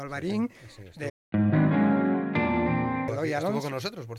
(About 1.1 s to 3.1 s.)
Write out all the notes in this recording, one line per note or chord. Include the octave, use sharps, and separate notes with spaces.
G#2
D#3 F#3 B3 C4 D4
F#3 G#3 A#3 C#4
E2 A#2 D4
C4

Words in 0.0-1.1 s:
Alvarín, de